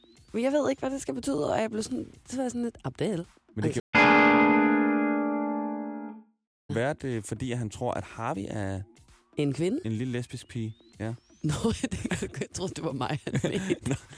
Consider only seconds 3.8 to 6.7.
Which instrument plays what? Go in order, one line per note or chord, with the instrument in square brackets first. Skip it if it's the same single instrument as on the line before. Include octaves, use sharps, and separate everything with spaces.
[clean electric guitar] A3 A#3 D4 G#4 B4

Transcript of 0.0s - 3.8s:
Men jeg ved ikke, hvad det skal betyde, og jeg blev sådan, så var jeg sådan lidt, Abdel, Men det Altså.